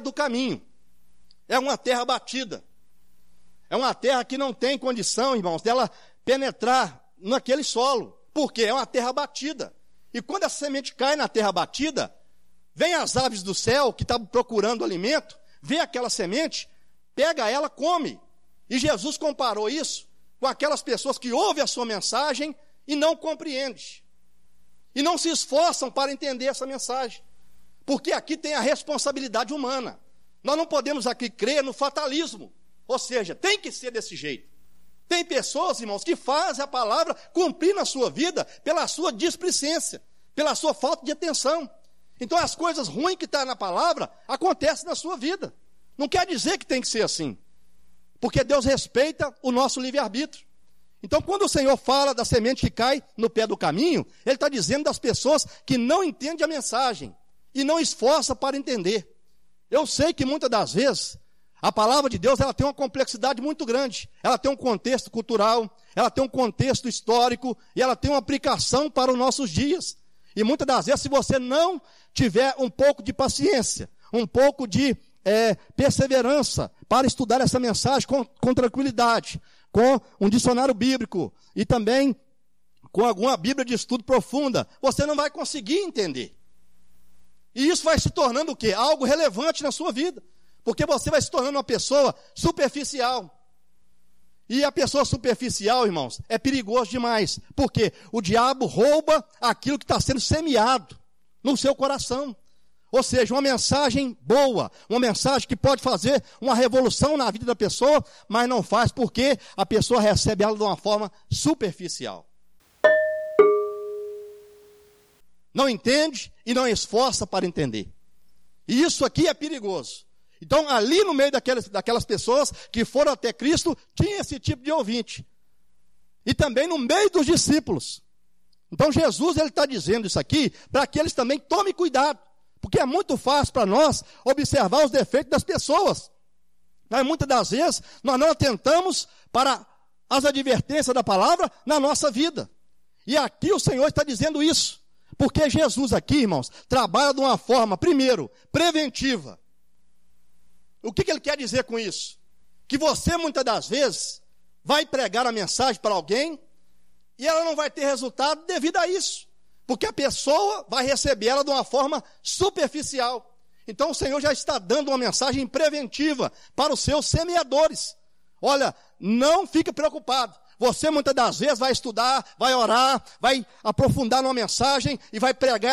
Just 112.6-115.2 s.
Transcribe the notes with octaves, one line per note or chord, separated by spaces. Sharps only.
D#5
G#4